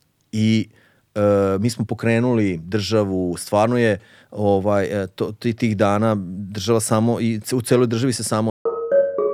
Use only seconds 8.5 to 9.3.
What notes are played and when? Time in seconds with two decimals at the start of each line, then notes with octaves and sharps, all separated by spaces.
8.65 A#4
8.92 C#5
9.18 G#4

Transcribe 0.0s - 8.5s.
I e, mi smo pokrenuli državu, stvarno je ovaj, e, to, tih dana država samo, i u celoj državi se samo